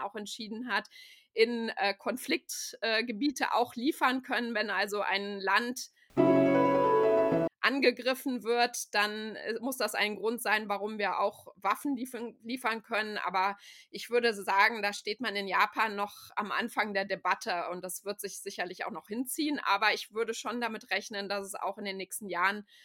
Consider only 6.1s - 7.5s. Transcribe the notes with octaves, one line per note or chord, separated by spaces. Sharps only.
C#3 F#3 C#4 E4 E5
C#5
E5
C#5
B4
C#5
B4
A4
E5
E5
E3 E5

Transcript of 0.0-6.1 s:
auch entschieden hat, in äh, Konfliktgebiete äh, auch liefern können, wenn also ein Land